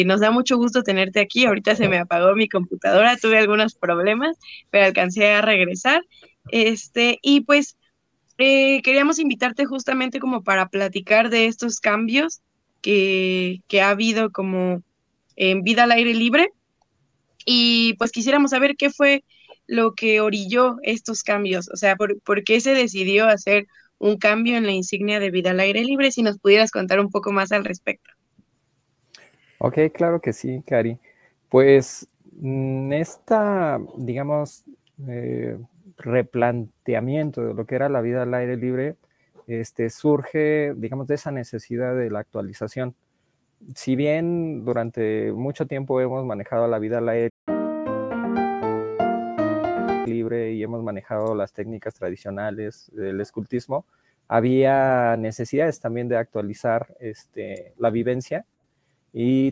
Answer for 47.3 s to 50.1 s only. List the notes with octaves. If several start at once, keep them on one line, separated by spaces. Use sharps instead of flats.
G3 A#3 D#4 D#5
A2 C4 C5
A#3 A#4
G3 A#3
G4 G5
A2 A4 A5
G3 A#3 F4 F5
A2 D#4 D#5
F4 F5
G3 A#3
G4 G5